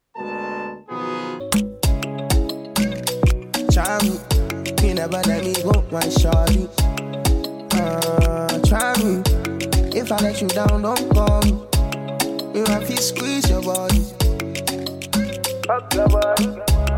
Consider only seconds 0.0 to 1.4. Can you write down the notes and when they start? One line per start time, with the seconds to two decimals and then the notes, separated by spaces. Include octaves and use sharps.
0.17 D2 B2 G#3 A#4 A5
0.89 B2 D#3 F3 F#3 B3 G#4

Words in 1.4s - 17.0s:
Down, don't call me. You have to squeeze your body. Fuck your body.